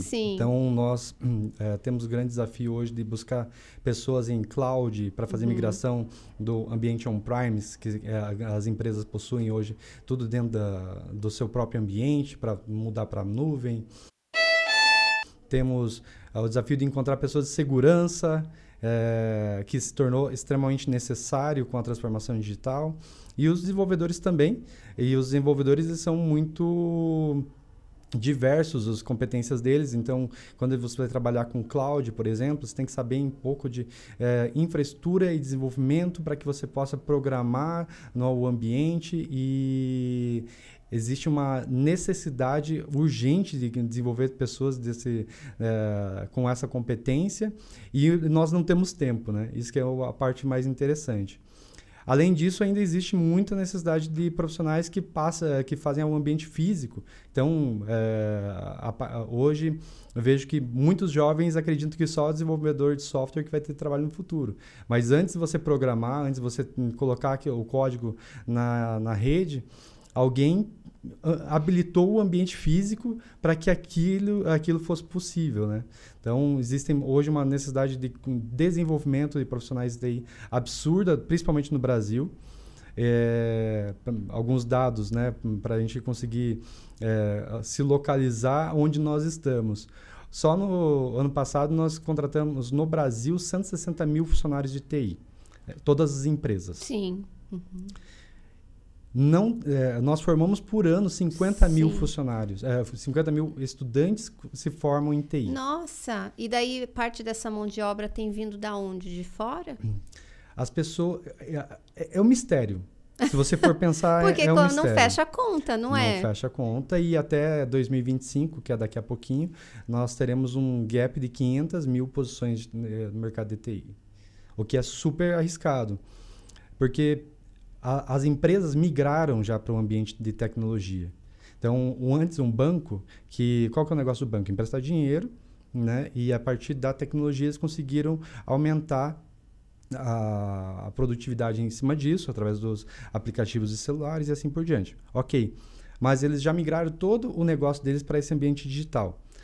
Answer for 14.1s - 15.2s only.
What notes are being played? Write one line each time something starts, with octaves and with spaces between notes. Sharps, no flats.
E5
A5